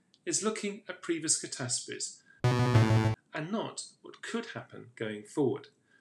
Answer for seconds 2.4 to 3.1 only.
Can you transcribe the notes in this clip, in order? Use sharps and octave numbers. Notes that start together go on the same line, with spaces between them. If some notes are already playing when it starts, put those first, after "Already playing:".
B2
A2